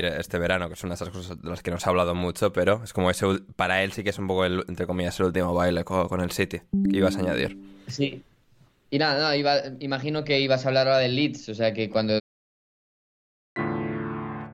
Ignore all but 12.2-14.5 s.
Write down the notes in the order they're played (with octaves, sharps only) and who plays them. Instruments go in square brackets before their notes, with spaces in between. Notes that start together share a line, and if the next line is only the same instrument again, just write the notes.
[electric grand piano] E2 A2 D3 A3 F4 B6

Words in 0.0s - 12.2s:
este verano, que es una de esas cosas de las que nos ha hablado mucho, pero es como ese, para él sí que es un poco, el, entre comillas, el último baile con, el City, que ibas a añadir. Sí. Y nada, no, imagino que ibas a hablar ahora del Leeds, o sea que cuando